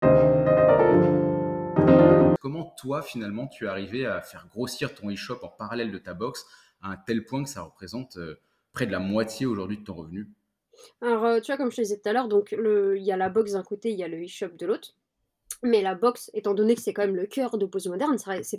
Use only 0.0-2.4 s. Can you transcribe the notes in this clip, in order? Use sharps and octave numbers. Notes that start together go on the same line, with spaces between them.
D2 C3 D#3 C5 D#5
C5 D#5
C5 D#5
A#4 D5
F4 A4
G2 D3 F3
F2 D#3 G3 D#4 G4
C4 D#4
D4 F4
D#4 G4
C4 D#4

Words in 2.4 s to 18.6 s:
Comment toi finalement tu es arrivé à faire grossir ton e-shop en parallèle de ta box à un tel point que ça représente près de la moitié aujourd'hui de ton revenu? Alors tu vois comme je te disais tout à l'heure, il y a la box d'un côté, il y a le e-shop de l'autre. Mais la box, étant donné que c'est quand même le cœur de Pose Moderne, c'est